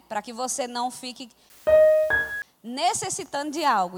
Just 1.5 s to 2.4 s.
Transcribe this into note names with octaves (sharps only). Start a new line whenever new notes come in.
D#5
G#6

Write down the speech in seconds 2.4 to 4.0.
necessitando de algo.